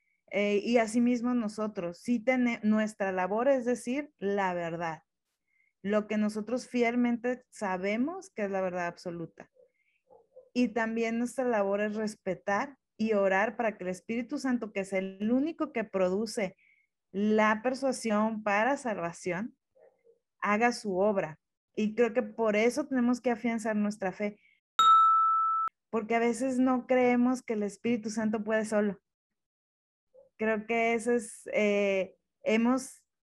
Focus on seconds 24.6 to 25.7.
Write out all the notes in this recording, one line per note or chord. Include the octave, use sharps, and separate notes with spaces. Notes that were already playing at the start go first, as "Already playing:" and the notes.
E6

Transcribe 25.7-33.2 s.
porque a veces no creemos que el Espíritu Santo puede solo. Creo que eso es, eh, hemos,